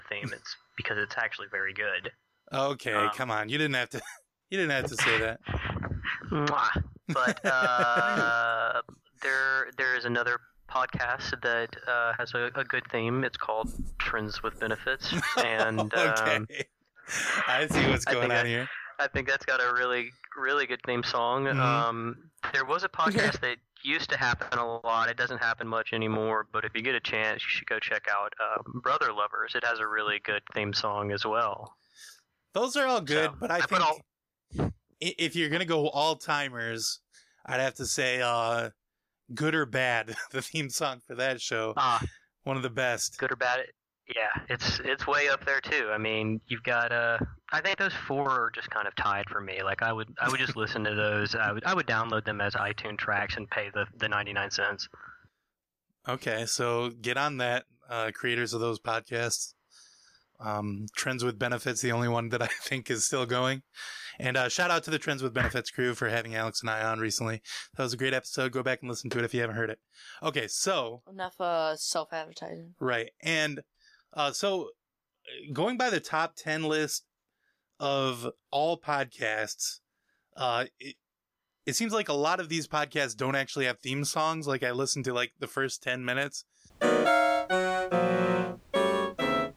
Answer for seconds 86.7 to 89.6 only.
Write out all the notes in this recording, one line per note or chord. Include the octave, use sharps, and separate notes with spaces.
D#3 F#3 G#3 A#3 B3 D5
D#4 C#5 E5 F5
F#3 F#5
A#2 F3 F#3
F#2 G3 A3 C#5
D#2 C#3 E3 C4 E5